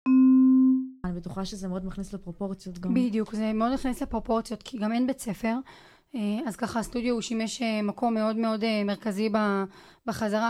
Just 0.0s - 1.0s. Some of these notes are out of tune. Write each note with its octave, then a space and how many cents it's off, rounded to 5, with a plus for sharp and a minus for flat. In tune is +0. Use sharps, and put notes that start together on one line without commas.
C4 -10